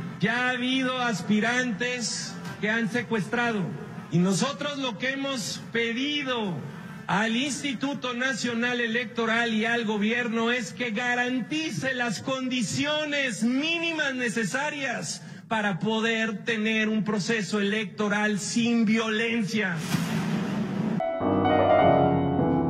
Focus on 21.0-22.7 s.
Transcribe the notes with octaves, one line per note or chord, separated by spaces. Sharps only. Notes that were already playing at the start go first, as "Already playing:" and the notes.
Already playing: E5 F#5
G#1 G2 D#3
F#5
D#5 F5
D5 E5
D#5 F5
G1 F#2 C#3 F3 E5 F#5
D2 C3 E3